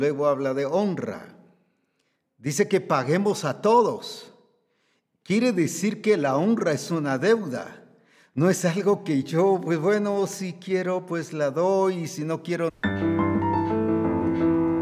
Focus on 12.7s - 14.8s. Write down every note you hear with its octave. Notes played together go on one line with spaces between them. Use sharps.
G2 A6
E3
G2 C6
G2
A#5
E3 A5
A3
E3
F2
E3
E3